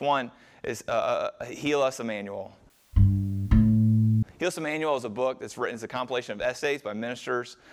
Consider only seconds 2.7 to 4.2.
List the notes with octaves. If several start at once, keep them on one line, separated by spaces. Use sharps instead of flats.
G2
A2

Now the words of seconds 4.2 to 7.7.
Heal Us Emmanuel is a book that's written as a compilation of essays by ministers,